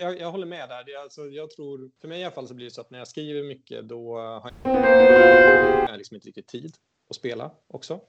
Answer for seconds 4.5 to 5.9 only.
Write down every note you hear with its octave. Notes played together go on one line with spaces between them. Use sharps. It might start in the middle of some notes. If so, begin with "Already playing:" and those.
C4
B3
A#3 C5
B3
F#4
F4
F#4
G#4
G4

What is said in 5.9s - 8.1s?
jag liksom inte riktigt tid att spela också.